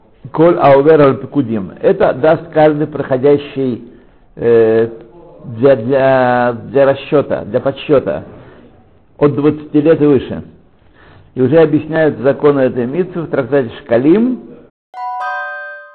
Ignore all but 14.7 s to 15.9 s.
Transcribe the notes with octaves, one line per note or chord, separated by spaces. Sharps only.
F#5 B5
D5 C6 D#6 G6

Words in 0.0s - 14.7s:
коль аувер аль пекудим. Это даст каждый проходящий э, для, для, для расчета, для подсчета от 20 лет и выше. И уже объясняют законы этой митвы в трактате Шкалим,